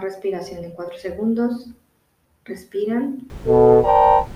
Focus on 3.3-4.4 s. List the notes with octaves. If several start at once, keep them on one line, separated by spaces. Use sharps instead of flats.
B2 A4
A#4 C5 D5 G5 A5 A#5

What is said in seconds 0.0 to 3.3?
respiración en 4 segundos. Respiran.